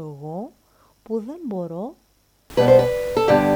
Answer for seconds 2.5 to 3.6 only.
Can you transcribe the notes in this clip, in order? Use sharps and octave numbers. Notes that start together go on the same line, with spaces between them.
B2 G3 B3 B4
C5
B4
A4
G2 D3 G3 B3 G4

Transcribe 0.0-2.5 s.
εγώ που δεν μπορώ